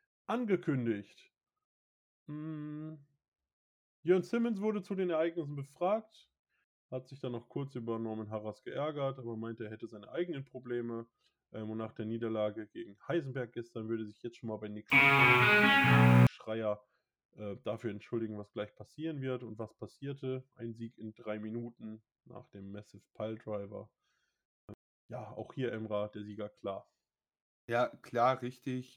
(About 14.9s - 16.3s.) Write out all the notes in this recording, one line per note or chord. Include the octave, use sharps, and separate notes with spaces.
C#3
B2
G#3
C#4
B1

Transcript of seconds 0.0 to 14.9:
angekündigt. Hm. Jörn Simmons wurde zu den Ereignissen befragt, hat sich dann noch kurz über Norman Harras geärgert, aber meinte, er hätte seine eigenen Probleme. Ähm, und nach der Niederlage gegen Heisenberg gestern würde sich jetzt schon mal bei Nick